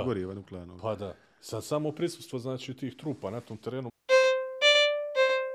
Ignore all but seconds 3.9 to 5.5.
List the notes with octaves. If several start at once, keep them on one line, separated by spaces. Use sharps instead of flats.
C5
D5
C5